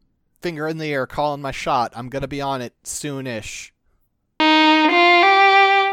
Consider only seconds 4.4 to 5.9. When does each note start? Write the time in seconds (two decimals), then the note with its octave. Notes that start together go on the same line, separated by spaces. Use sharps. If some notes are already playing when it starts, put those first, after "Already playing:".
Already playing: D#4
4.91 F4
5.23 G4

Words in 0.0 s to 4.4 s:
Finger in the air, calling my shot. I'm gonna be on it soonish.